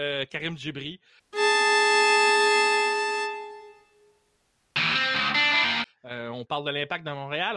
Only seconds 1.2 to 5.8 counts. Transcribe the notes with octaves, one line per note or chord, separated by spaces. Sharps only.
G#4 A5
D#2 E3
C4
C#2
D4
D4 E4
A#3 G5